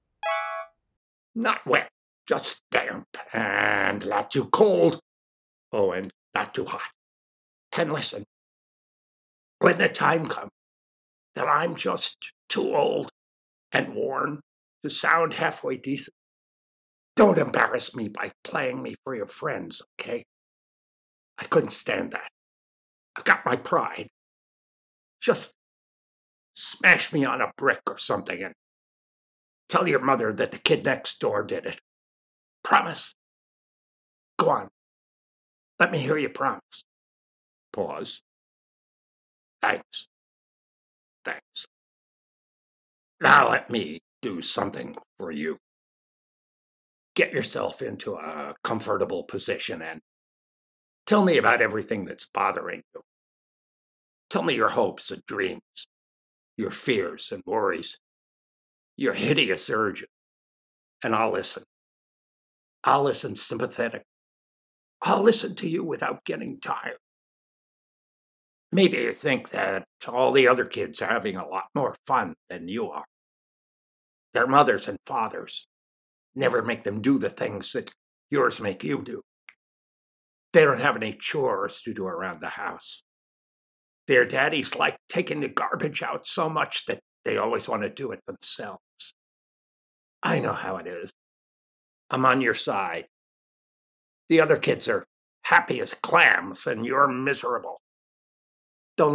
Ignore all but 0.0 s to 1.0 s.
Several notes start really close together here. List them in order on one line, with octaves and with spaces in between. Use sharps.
G#5 E5 C#6 F#5 D6